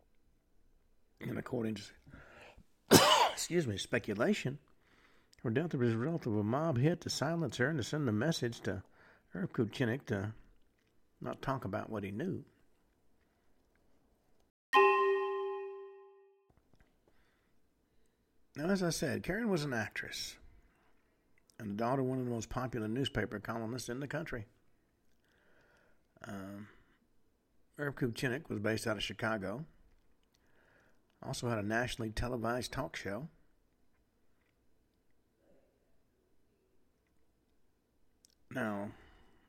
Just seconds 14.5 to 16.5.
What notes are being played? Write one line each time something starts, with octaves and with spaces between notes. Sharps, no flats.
G4 G#5 C6 A#6